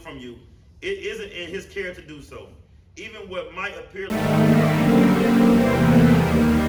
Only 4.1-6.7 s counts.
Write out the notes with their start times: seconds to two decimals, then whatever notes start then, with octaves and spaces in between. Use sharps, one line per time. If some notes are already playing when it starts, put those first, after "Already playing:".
Already playing: G#2 D#3 G3 A3
4.38 A#3
4.73 F#2 D3 G3 A#3 C4
5.44 E2 C3 E3 G3
5.79 A3 B3
6.15 D#2 D#3 G3 A#3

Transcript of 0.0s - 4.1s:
from you. It isn't in his care to do so. Even what might appear